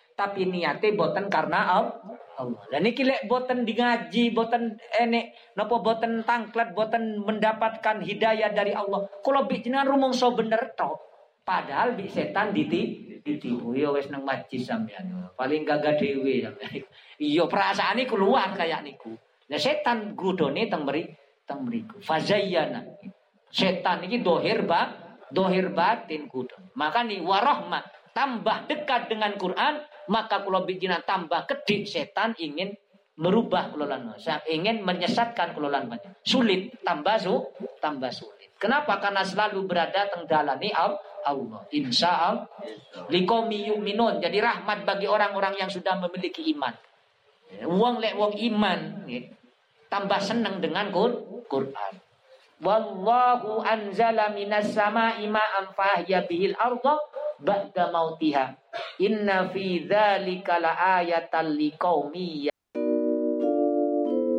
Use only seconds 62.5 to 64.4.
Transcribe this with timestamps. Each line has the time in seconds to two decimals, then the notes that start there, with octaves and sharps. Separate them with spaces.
62.75 B3 D#4 F#4 A#4 D5
63.40 D4 F4 A4 D5 F5
64.05 B3 E4 A4 C5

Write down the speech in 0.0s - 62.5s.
tapi niate boten karena Allah. Dan iki lek boten di ngaji, boten enek napa boten tangklet, boten mendapatkan hidayah dari Allah. Kalau bi jenengan rumangsa bener tok. Padahal bi setan diti ditipu ya wis nang majlis sampean. Paling gagah dhewe sampean. Iya perasaane keluar kayak niku. Nah setan gudone teng meri teng mriku. Fazayyana. Setan iki dohir ba dohir batin gudon. Maka nih warahmah tambah dekat dengan Quran, maka kalau bijinan tambah kedik setan ingin merubah kelolaan ingin menyesatkan kelolaan sulit tambah su tambah sulit kenapa? Karena selalu berada tengdalani Allah. Insya Allah jadi rahmat bagi orang-orang yang sudah memiliki iman. Uang lek uang iman tambah senang dengan Quran. Wallahu anzala minas sama'i ma'an fahya bihil arda ba'da mautiha. Inna fi dzalika laayatan liqaumi